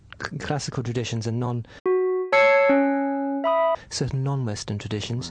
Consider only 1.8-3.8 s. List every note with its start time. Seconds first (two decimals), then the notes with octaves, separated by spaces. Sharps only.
1.86 F#4
2.32 C#5 A5 E6 G#6 C7 C#7
2.69 C#4
3.44 E5 B5 D#6